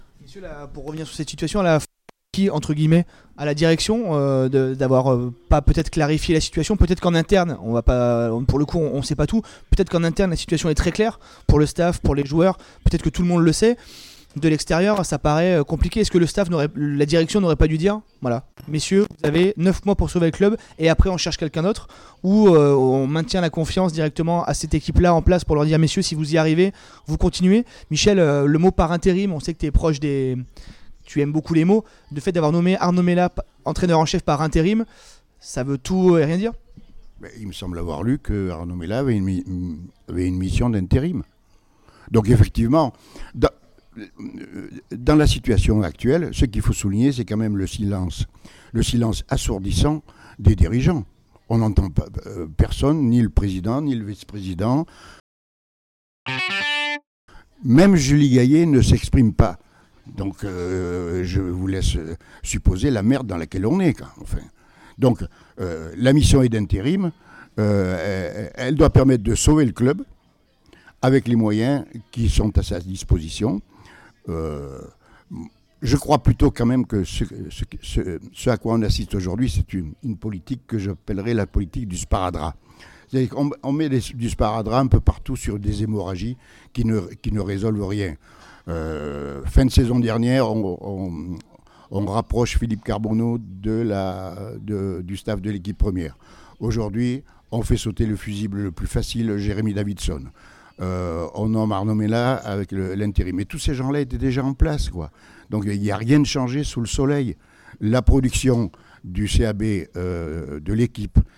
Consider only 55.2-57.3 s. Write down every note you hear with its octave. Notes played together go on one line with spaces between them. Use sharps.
C3
F#4
G3
D4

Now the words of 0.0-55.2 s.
Messieurs, pour revenir sur cette situation, la entre guillemets à la direction euh, d'avoir euh, pas peut-être clarifié la situation peut-être qu'en interne on va pas pour le coup on, sait pas tout peut-être qu'en interne la situation est très claire pour le staff pour les joueurs peut-être que tout le monde le sait. De l'extérieur ça paraît euh, compliqué. Est-ce que le staff la direction n'aurait pas dû dire? Voilà. Messieurs vous avez 9 mois pour sauver le club et après on cherche quelqu'un d'autre ou on maintient la confiance directement à cette équipe là en place pour leur dire messieurs si vous y arrivez vous continuez. Michel le mot par intérim on sait que tu es proche des tu aimes beaucoup les mots. Le fait d'avoir nommé Arnaud Mella entraîneur en chef par intérim, ça veut tout et rien dire? Il me semble avoir lu que Arnaud Mella avait une, mission d'intérim. Donc effectivement, dans, dans, la situation actuelle, ce qu'il faut souligner, c'est quand même le silence, le silence assourdissant des dirigeants. On n'entend euh, personne, ni le président, ni le vice-président.